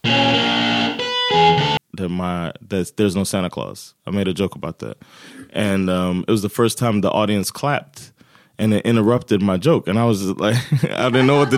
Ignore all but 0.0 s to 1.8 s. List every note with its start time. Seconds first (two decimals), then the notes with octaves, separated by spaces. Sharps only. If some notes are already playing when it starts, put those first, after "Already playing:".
0.05 A#2 C#4
0.34 A#3 D4
1.00 B4
1.31 E2 G#4
1.57 D2 A4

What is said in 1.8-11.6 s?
that my that there's no Santa Claus. I made a joke about that. And um it was the first time the audience clapped and it interrupted my joke and I was just like I didn't know what to